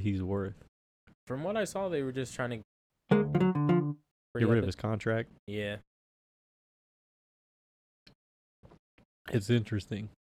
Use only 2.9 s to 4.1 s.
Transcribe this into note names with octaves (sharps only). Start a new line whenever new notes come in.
D2 G#3 A#3
F3
F#3
D3
F3